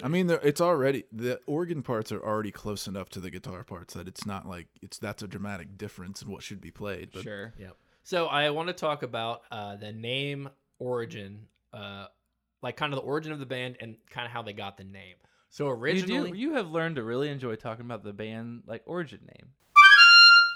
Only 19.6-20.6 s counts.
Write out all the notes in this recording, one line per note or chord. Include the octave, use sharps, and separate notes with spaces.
D6
G6
G#6
F6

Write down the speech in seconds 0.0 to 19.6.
I mean, it's already the organ parts are already close enough to the guitar parts that it's not like it's that's a dramatic difference in what should be played. But sure. Yep. So I want to talk about uh, the name origin, uh, like kind of the origin of the band and kind of how they got the name. So You, originally, do, you have learned to really enjoy talking about the band like origin name.